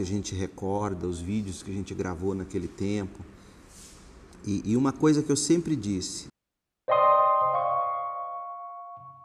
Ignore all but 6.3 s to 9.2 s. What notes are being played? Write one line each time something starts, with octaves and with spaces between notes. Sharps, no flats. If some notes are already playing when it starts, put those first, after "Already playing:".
C5 D5 D#5 G5 C6 D#6
F5 C#6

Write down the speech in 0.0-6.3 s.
a gente recorda, os vídeos que a gente gravou naquele tempo. E, e uma coisa que eu sempre disse,